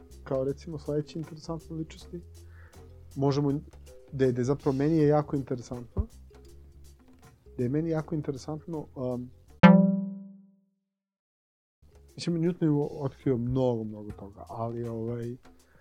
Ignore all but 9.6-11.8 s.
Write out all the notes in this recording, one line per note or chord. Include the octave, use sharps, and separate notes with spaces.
F3 G3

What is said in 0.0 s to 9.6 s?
kao recimo sledeće interesantne ličnosti. Možemo, da je, da je zapravo meni je jako interesantno, da je meni jako interesantno, um,